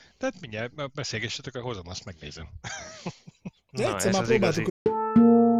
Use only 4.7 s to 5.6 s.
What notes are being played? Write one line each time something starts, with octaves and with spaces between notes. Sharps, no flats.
A4
A#3